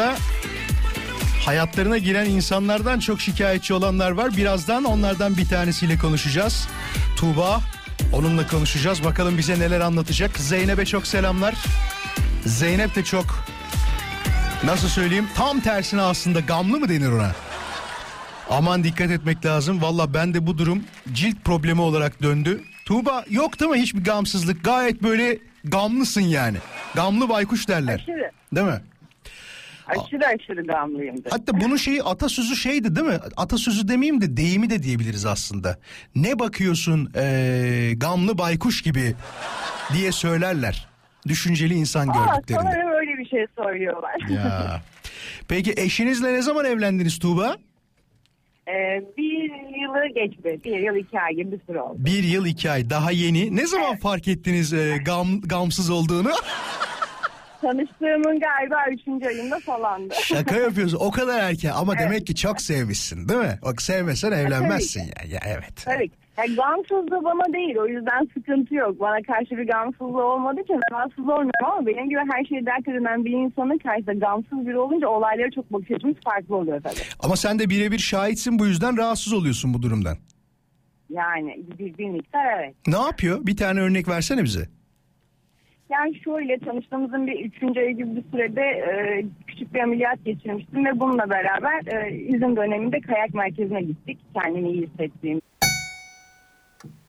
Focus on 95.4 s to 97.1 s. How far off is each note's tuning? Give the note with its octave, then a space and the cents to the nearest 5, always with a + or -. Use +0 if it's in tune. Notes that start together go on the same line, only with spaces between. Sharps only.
F#5 +10